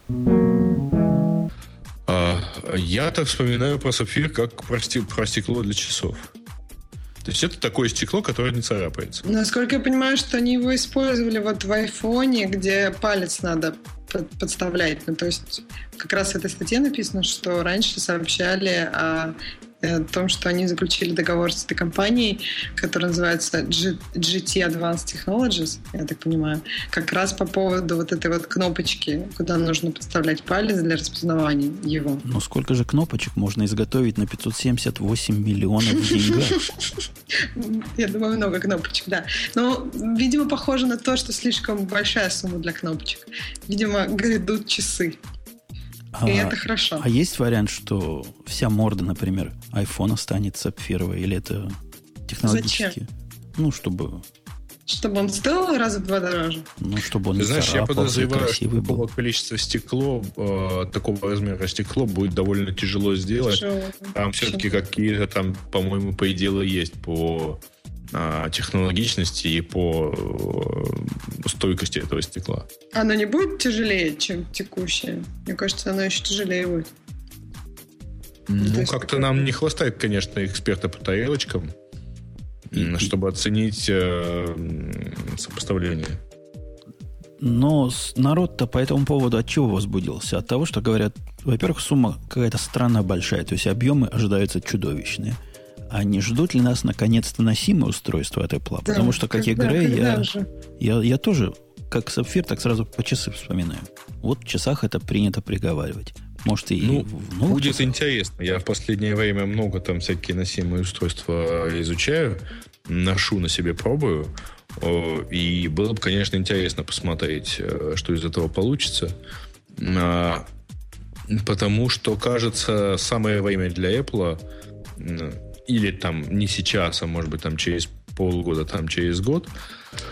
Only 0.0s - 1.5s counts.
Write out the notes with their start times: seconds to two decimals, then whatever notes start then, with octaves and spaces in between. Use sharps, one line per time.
0.09 B2
0.26 E2 F#3 A#3
0.43 B2
0.59 E2
0.76 C#3
0.92 E2 E3 G#3
1.09 C#3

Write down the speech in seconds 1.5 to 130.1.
а, я так вспоминаю про сапфир как про, про стекло для часов. То есть это такое стекло, которое не царапается. Насколько я понимаю, что они его использовали вот в айфоне, где палец надо подставлять. Ну, то есть как раз в этой статье написано, что раньше сообщали о о том, что они заключили договор с этой компанией, которая называется GT Advanced Technologies, я так понимаю, как раз по поводу вот этой вот кнопочки, куда нужно подставлять палец для распознавания его. Но сколько же кнопочек можно изготовить на 578 миллионов денег? Я думаю, много кнопочек, да. Но, видимо, похоже на то, что слишком большая сумма для кнопочек. Видимо, грядут часы. А, и это хорошо. А есть вариант, что вся морда, например, айфона станет сапфировой? Или это технологически? Зачем? Ну, чтобы... Чтобы он стоил раза в два дороже? Ну, чтобы он Ты знаешь, я подозреваю, что такого количества стекло, э, такого размера стекло будет довольно тяжело сделать. Тяжело. Там все-таки какие-то там, по-моему, по идее есть по технологичности и по э, стойкости этого стекла. Оно не будет тяжелее, чем текущее? Мне кажется, оно еще тяжелее будет. Ну, как-то нам не хватает, конечно, эксперта по тарелочкам, чтобы оценить э, сопоставление. Но народ-то по этому поводу от чего возбудился? От того, что говорят, во-первых, сумма какая-то странно большая, то есть объемы ожидаются чудовищные– а не ждут ли нас наконец-то носимое устройство от Apple? Да, Потому что, как когда, и Грей, я, я, я тоже, как сапфир, так сразу по часы вспоминаю. Вот в часах это принято приговаривать. Может, и ну, в будет часах. интересно. Я в последнее время много там всякие носимые устройства изучаю, ношу на себе, пробую. И было бы, конечно, интересно посмотреть, э, что из этого получится. А, потому что, кажется, самое время для Apple или там не сейчас, а может быть там через полгода, там через год,